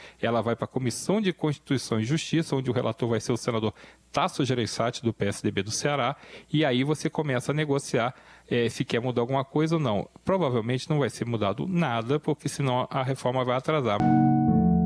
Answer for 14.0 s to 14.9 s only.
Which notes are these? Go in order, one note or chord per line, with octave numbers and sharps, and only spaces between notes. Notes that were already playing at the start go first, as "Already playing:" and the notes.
Already playing: C#3 F#3 A#3 D#4 F#5
D#2 D3 F3 A3